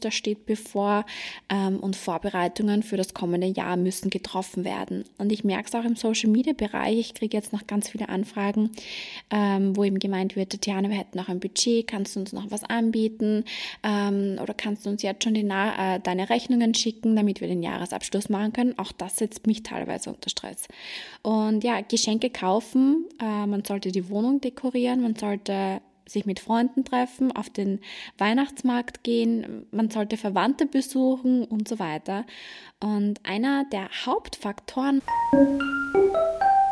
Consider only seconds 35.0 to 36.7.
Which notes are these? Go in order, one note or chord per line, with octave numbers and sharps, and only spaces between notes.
A#5
C#4
F6
G4
E5
G5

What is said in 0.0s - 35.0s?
der steht bevor ähm, und Vorbereitungen für das kommende Jahr müssen getroffen werden. Und ich merke es auch im Social Media Bereich. Ich kriege jetzt noch ganz viele Anfragen, ähm, wo eben gemeint wird, Tatjana, wir hätten noch ein Budget, kannst du uns noch was anbieten ähm, oder kannst du uns jetzt schon die, äh, deine Rechnungen schicken, damit wir den Jahresabschluss machen können. Auch das setzt mich teilweise unter Stress. Und ja, Geschenke kaufen, äh, man sollte die Wohnung dekorieren man sollte sich mit Freunden treffen, auf den Weihnachtsmarkt gehen, man sollte Verwandte besuchen und so weiter. Und einer der Hauptfaktoren